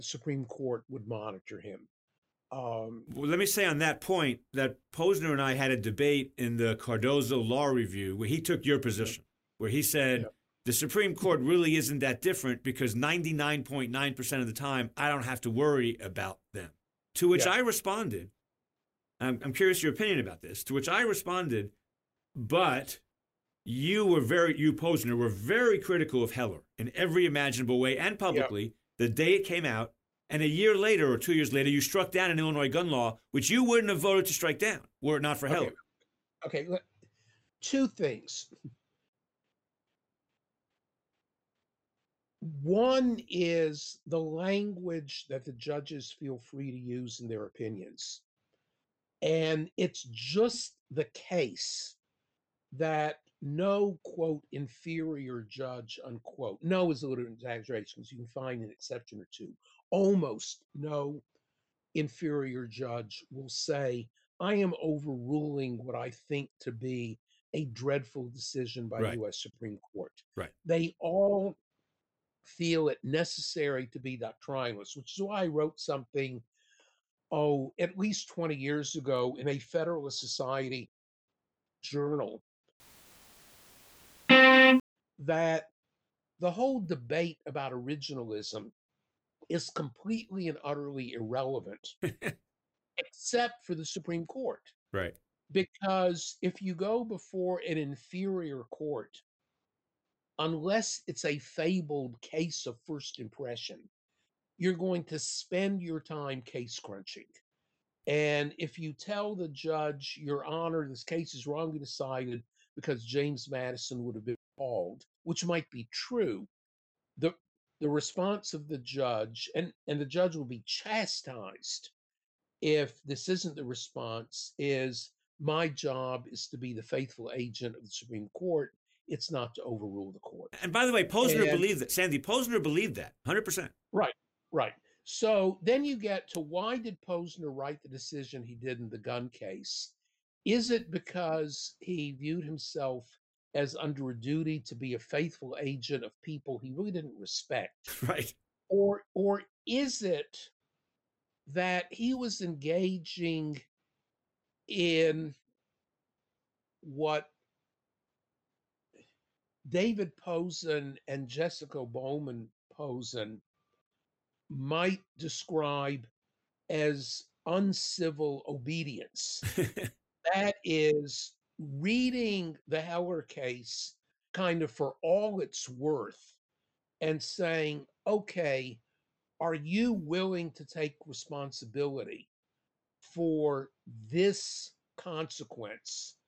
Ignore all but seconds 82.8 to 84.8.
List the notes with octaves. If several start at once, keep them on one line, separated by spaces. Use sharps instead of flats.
C4